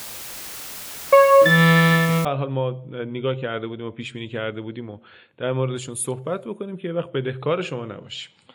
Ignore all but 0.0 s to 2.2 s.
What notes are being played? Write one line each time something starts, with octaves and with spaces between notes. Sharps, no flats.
C#5
E3 A6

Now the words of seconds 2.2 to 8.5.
حال ما نگاه کرده بودیم و پیش بینی کرده بودیم و در موردشون صحبت بکنیم که یه وقت بدهکار شما نباشیم.